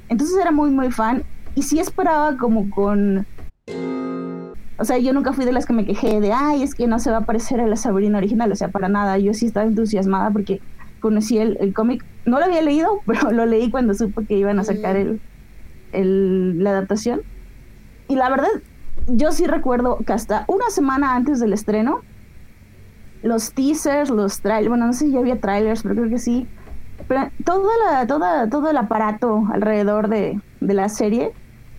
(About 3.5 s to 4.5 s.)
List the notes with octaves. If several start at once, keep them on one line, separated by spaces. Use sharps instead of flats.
C3 F3 F#4 G#4 A#4 C5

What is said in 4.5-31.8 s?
O sea, yo nunca fui de las que me quejé de, ay, es que no se va a parecer a la Sabrina original, o sea, para nada. Yo sí estaba entusiasmada porque conocí el, el cómic. No lo había leído, pero lo leí cuando supe que iban a sacar el, el, la adaptación. Y la verdad, yo sí recuerdo que hasta una semana antes del estreno, los teasers, los trailers, bueno, no sé si ya había trailers, pero creo que sí. Pero todo, la, toda, todo el aparato alrededor de, de, la serie